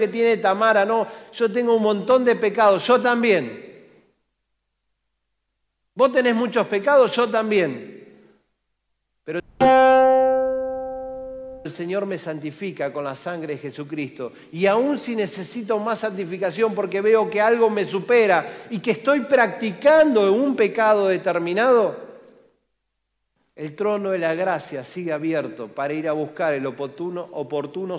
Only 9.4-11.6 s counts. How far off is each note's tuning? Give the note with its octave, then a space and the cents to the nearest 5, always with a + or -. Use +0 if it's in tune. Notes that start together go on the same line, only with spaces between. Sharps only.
C4 +0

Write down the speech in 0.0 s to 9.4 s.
que tiene Tamara, no, yo tengo un montón de pecados, yo también. Vos tenés muchos pecados, yo también. Pero